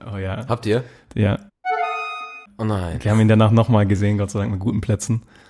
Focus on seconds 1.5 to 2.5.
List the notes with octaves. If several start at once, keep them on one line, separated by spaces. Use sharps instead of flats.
F#5
A4
F5
D#6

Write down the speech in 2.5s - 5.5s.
Oh nein. Wir haben ihn danach nochmal gesehen, Gott sei Dank mit guten Plätzen.